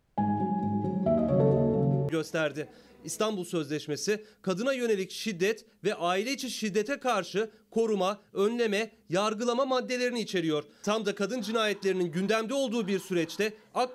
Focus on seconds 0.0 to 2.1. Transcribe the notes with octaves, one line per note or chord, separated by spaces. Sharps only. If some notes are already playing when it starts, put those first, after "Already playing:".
G#2 G#5
F#3
G#2
F#3
D#2 E5
D#5
C#3 F#3 C#5
A4
D#2
C#3 F#3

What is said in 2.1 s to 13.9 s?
gösterdi. İstanbul Sözleşmesi kadına yönelik şiddet ve aile içi şiddete karşı koruma, önleme, yargılama maddelerini içeriyor. Tam da kadın cinayetlerinin gündemde olduğu bir süreçte AK